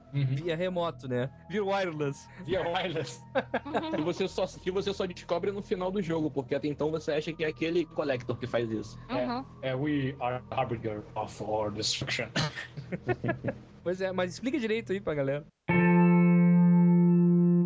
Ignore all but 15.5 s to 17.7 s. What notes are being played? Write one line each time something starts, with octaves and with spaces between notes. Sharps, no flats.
F3 A4